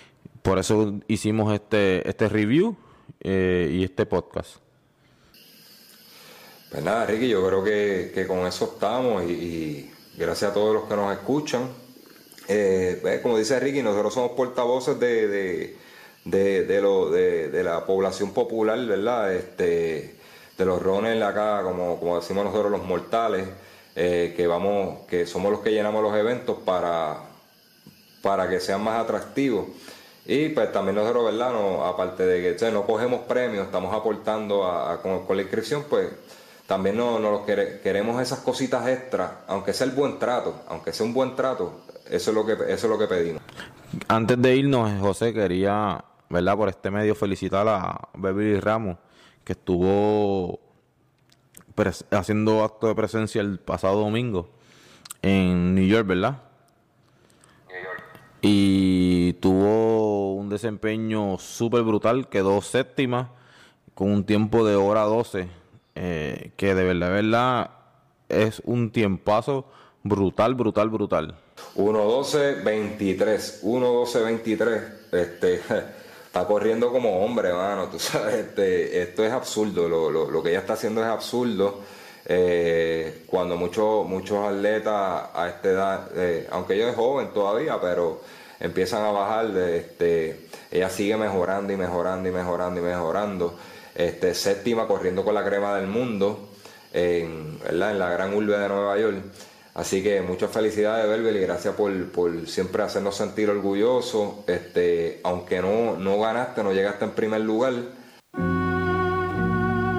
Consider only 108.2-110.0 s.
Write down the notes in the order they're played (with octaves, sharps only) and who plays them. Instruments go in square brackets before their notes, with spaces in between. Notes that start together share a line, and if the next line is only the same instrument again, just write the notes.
[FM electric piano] G#1 F#2 F3 C4 [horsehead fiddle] F#4
[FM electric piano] A#1 G#2 F3 A#3 [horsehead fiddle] F#4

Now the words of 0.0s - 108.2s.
por eso hicimos este, este review eh, y este podcast. Pues nada, Ricky, yo creo que, con eso estamos y, gracias a todos los que nos escuchan. Eh, como dice Ricky, nosotros somos portavoces de, de, lo, de, de la población popular, ¿verdad? Este, de los rones acá, como, como decimos nosotros los mortales, eh, que vamos, que somos los que llenamos los eventos para, para que sean más atractivos. Y pues también nosotros, ¿verdad? No, aparte de que no cogemos premios, estamos aportando a, con, la inscripción, pues también no, no queremos esas cositas extras, aunque sea el buen trato, aunque sea un buen trato, eso es lo que, eso es lo que pedimos. Antes de irnos, José, quería, ¿verdad? Por este medio felicitar a Beverly Ramos, que estuvo haciendo acto de presencia el pasado domingo en New York, ¿verdad? Y tuvo un desempeño súper brutal, quedó séptima con un tiempo de hora 12, eh, que de verdad, de verdad es un tiempazo brutal, brutal, brutal. 1.12.23, 1.12.23, este, está corriendo como hombre, mano, tú sabes, este, esto es absurdo, lo, lo, lo que ella está haciendo es absurdo. Eh, cuando muchos muchos atletas a esta edad, eh, aunque ella es joven todavía, pero empiezan a bajar, este, ella sigue mejorando y mejorando y mejorando y mejorando. Este, séptima corriendo con la crema del mundo en, en la gran urbe de Nueva York. Así que muchas felicidades, Belbel, y gracias por, siempre hacernos sentir orgullosos. Este, aunque no, no ganaste, no llegaste en primer lugar,